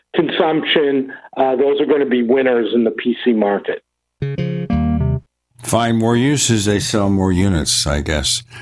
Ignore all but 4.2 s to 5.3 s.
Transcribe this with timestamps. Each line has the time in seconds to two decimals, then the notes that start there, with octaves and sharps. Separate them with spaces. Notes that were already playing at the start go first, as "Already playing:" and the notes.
4.22 C#3
4.38 C#3 F3
4.70 D#2 G3 A#3
5.00 C3